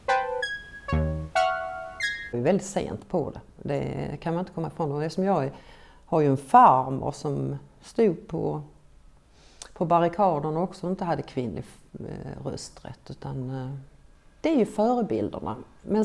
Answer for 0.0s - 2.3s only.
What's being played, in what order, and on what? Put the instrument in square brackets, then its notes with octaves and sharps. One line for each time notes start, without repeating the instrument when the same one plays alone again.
[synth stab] B4 C5 G5 A5
G#6
D#2 C#5
E5 F#5 C#6 F6
G#6 A#6 C7